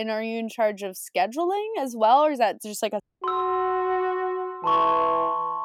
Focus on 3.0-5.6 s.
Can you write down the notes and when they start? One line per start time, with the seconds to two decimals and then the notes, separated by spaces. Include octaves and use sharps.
3.24 F#4 C6 E6
4.64 E3 A5 C6 C#6